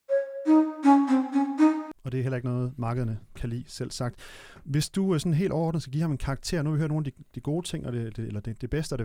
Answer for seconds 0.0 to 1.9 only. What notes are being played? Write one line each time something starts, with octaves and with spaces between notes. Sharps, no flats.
C#5
D#4
C#4
C4
C#4
D#4